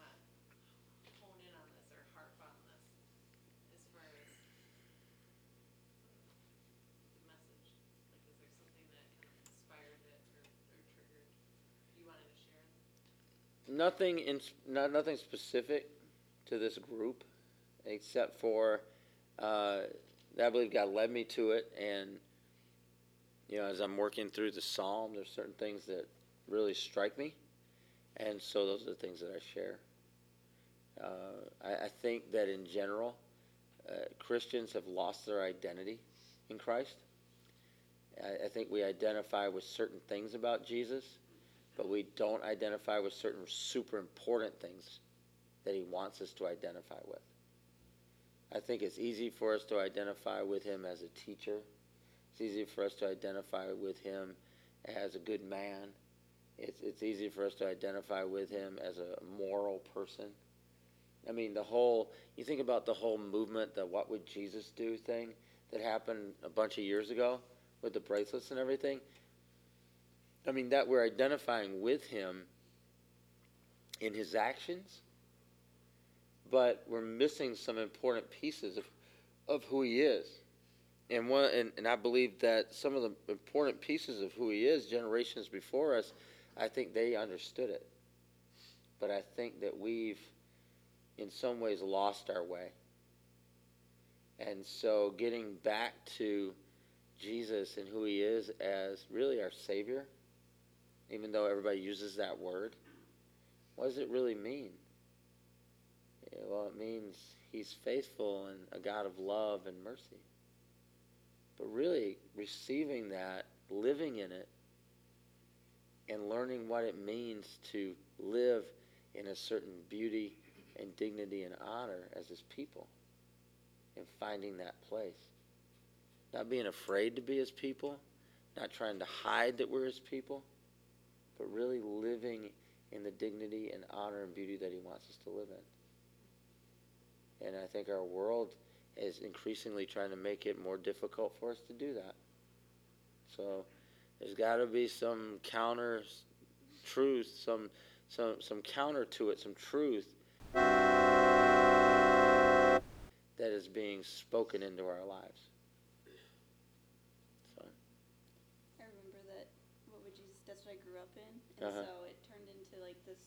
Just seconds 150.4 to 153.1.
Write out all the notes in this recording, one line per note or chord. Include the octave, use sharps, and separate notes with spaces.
G2 C4 F#4 C5 E5